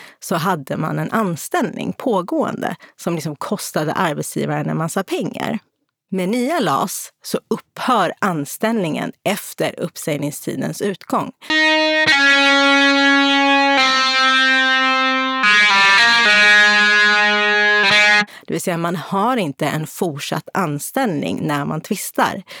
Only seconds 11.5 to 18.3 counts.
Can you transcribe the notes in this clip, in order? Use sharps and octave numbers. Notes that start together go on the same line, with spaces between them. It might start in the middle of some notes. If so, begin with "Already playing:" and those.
Already playing: D#4
D#4
C#4
C4
G#3
G3
A#3
G#3
G3
G#3